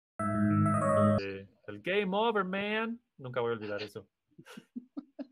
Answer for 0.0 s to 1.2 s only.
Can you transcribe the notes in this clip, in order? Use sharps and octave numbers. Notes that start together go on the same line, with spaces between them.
G#2 E5
G#2
D#3
G#2 E5
D#5
G#2 C#5
D#5
G#3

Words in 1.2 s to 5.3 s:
sí. El Game Over, man. Nunca voy a olvidar eso.